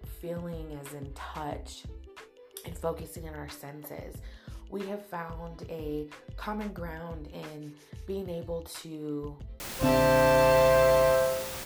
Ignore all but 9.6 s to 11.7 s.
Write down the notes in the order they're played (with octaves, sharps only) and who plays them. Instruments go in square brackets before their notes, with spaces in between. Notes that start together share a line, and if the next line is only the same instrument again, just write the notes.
[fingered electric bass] A#1 D3 C4 [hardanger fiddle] G4 A5 [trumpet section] C5 E5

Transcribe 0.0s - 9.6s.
feeling as in touch and focusing on our senses, we have found a common ground in being able to